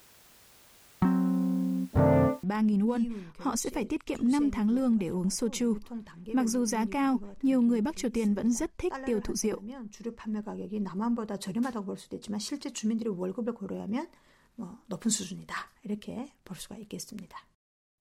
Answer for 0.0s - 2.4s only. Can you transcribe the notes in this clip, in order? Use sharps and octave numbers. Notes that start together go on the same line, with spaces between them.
F#3 C4
F#2 C3 D#3 A3 C4 D4